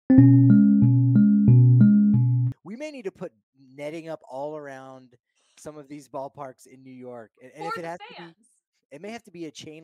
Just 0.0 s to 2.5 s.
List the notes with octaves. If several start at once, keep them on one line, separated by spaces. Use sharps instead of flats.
C4
B2 C#4
G#3
B2
G#3
B2
G#3
B2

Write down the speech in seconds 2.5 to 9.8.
We may need to put netting up all around some of these ballparks in New York, and, and if it has to be, it may have to be a chain